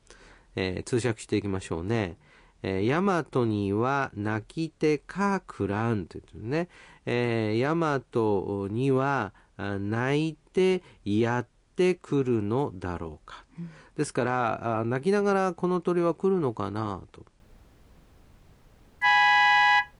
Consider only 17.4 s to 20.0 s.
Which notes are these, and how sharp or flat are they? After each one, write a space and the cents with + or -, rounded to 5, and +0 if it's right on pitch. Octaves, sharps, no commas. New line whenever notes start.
G#5 +0 B5 +0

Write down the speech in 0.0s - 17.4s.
えー、通訳していきましょうね。えー、大和には泣き手かくらんというね。えー、大和には泣いてやってくるのだろうか。うん、ですから、泣きながらこの鳥は来るのかなと。